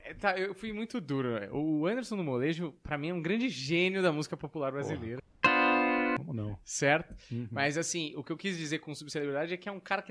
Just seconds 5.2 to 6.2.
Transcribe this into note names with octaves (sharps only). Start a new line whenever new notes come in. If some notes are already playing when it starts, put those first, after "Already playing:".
B3 D4 F4 C5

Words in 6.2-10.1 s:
como não? Certo? Uhum. Mas assim, o que eu quis dizer com subcelebridade é que é um cara que